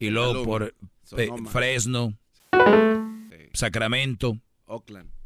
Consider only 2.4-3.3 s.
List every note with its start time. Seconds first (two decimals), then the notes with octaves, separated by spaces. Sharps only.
2.53 F#4
2.60 B4
2.66 G#3
2.73 A3